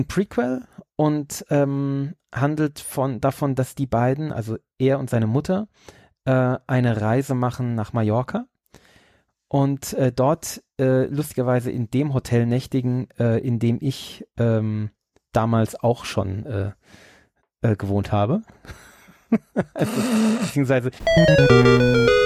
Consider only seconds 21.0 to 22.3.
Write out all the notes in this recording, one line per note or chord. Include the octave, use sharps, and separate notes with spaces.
E5
E3 D#5
D#3 C#5
C#3 B4
B2 G4 A#4
G4 A#4
B4
A#4
G#4 B4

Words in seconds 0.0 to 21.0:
ein Prequel und ähm, handelt von davon, dass die beiden, also er und seine Mutter, äh, eine Reise machen nach Mallorca und äh, dort äh, lustigerweise in dem Hotel nächtigen, äh, in dem ich ähm, damals auch schon äh, äh, gewohnt habe. also, beziehungsweise